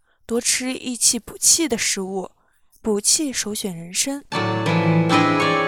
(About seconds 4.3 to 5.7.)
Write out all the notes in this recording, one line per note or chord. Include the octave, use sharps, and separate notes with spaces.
A2 F#3 D5 A5
E3 F3
C4 D4 E4 G#4 D#5
C#5 D5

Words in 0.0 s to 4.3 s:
多吃益气补气的食物，补气首选人参。